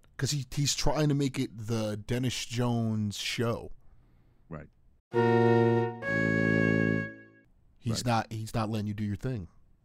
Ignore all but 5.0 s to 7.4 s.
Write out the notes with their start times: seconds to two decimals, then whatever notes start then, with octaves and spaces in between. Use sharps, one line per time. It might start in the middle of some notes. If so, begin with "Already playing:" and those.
5.14 A#2 F#4 A#4
6.05 A1 C#5